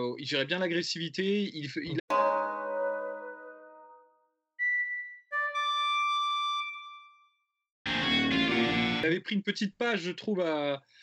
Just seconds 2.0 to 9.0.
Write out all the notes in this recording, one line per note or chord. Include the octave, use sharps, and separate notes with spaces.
G#3 D#4 B4 C#5
B6
D5
D6
A#1 C4 G#4
D#1 F#4
A1 F4
A#2 D5 F#5
A#1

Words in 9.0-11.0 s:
avait pris une petite page, je trouve, à,